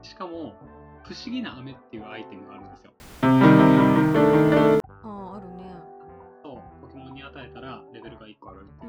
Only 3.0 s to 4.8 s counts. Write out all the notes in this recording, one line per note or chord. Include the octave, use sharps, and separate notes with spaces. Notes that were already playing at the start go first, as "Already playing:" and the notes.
C3
D#3 G3
C3
D#3 G3
D#3
A3 D4
D#3
A3 D4